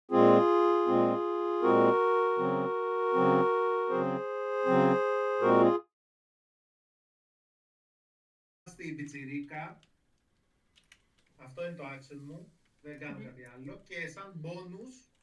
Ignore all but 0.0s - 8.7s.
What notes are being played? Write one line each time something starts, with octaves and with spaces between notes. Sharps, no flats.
A#2 G#3 C4 F4 G#4
A#2 G#3 C4
A#2 G#3 C4 F#4 A#4
C#3 F#3 C4
C#3 F#3 C4
C#3 F#3 C4 G#4 C5
C#3 F#3 C4
A#2 G#3 C4 F#4 A#4
F4 G#4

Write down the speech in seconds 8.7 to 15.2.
στη πιτσιρίκα. Αυτό είναι το action μου. Δεν κάνω Μμμ. κάτι άλλο. Και σαν bonus,